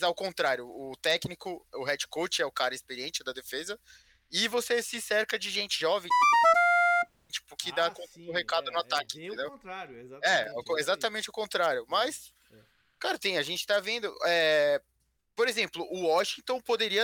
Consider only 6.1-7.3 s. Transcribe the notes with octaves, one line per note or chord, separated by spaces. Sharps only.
B5
D6
A#5
E5
F5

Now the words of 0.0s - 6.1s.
ao contrário. O técnico, o head coach é o cara experiente da defesa. E você se cerca de gente jovem,